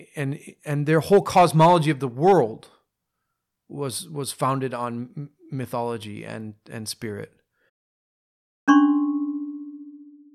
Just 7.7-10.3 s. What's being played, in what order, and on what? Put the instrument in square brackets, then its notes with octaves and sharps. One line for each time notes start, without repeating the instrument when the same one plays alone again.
[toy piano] C#4 D4 C6 C#6